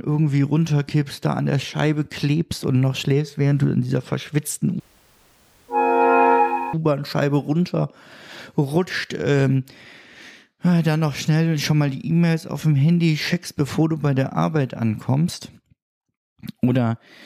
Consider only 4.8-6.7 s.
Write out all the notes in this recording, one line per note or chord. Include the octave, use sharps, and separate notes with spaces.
C4 F4 A#4 G#5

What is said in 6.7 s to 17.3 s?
U-Bahn-Scheibe runterrutscht. Ähm, dann noch schnell schon mal die E-Mails auf dem Handy checkst, bevor du bei der Arbeit ankommst. Oder